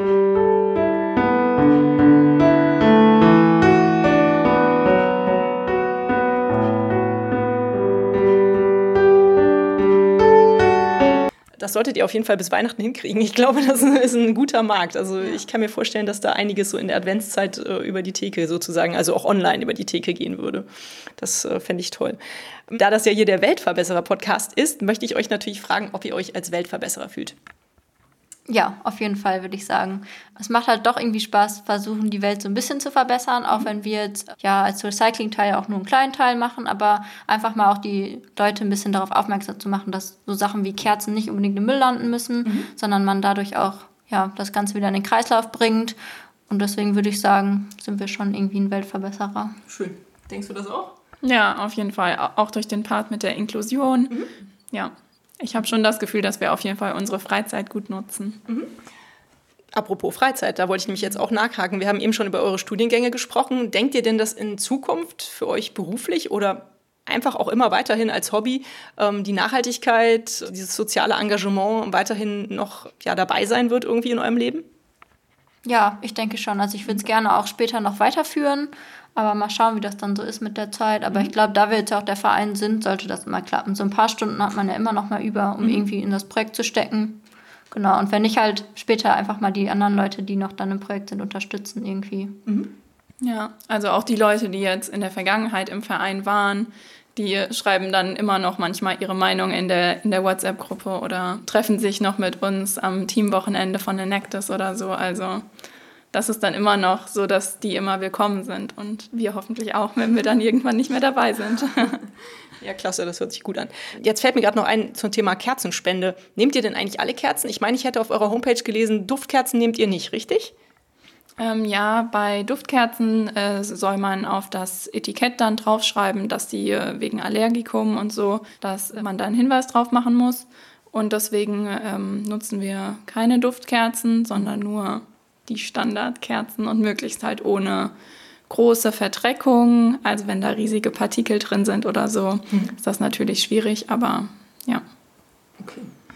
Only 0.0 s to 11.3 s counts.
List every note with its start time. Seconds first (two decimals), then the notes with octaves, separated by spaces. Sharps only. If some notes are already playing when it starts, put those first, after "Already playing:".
Already playing: G3
0.35 A4
0.76 E4
1.17 B3
1.58 D3
1.99 D3
2.40 E4
2.81 A3
3.21 E3
3.62 F#4
4.04 D4
4.45 B3
4.86 F#3
5.27 F#3
5.68 F#4
6.09 B3
6.49 A2
6.90 F#4
7.32 B3
7.73 G3
8.14 G3
8.54 G3
8.95 G4
9.37 D4
9.78 G3
10.19 A4
10.59 F#4
11.00 C#4